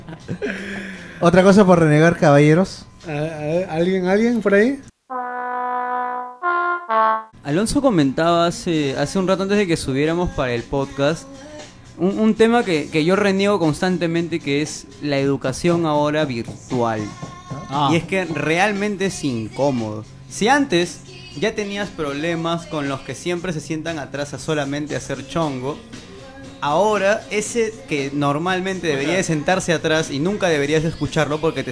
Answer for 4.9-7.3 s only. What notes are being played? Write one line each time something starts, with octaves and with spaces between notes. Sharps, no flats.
B3
F4
A3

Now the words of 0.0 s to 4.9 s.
Otra cosa por renegar, caballeros. ¿A- a- ¿Alguien, alguien por ahí?